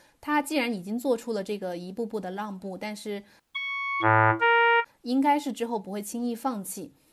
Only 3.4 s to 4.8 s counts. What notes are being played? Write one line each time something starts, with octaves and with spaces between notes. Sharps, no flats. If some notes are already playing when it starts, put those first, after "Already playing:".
C#6
A2
A#4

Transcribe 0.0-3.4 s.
他既然已经做出了这个一步步的让步，但是